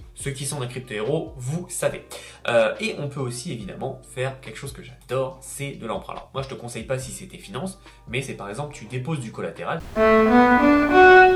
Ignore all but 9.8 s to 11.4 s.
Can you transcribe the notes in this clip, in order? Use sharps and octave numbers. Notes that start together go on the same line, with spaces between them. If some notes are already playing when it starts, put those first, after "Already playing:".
A3
B3
D4
F#4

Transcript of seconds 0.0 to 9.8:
Ceux qui sont des crypto-héros, vous savez. et on peut aussi évidemment faire quelque chose que j'adore, c'est de l'emprunt. Alors moi je te conseille pas si c'est tes finances, mais c'est par exemple tu déposes du collatéral.